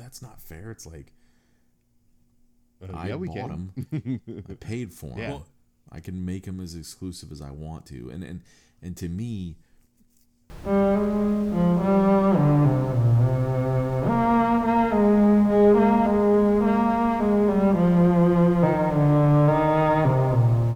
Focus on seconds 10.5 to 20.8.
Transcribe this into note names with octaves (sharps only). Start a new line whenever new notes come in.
G3
G#3
F3
G3
D3
C3
A#2
C3
A#3
A#3
G#3
G#3
A#3
G#3
A#3
G#3
G3
F3
D#3
D3
D#3
C3
A#2